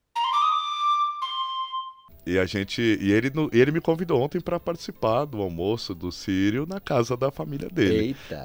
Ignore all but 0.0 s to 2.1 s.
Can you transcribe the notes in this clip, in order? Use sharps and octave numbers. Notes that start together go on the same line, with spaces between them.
A#5
C6
D6
D#6
D6
C6